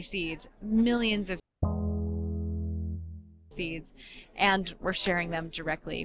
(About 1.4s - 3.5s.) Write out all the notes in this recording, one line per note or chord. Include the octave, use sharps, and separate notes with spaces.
E2 G#3